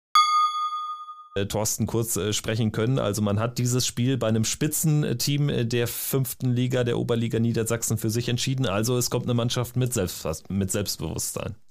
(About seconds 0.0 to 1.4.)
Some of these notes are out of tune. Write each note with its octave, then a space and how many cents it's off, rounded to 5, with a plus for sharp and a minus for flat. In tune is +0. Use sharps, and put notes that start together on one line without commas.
D#6 -20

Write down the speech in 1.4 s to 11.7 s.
Thorsten kurz sprechen können. Also man hat dieses Spiel bei einem Spitzenteam der fünften Liga der Oberliga Niedersachsen für sich entschieden. Also es kommt eine Mannschaft mit, Selbst mit Selbstbewusstsein.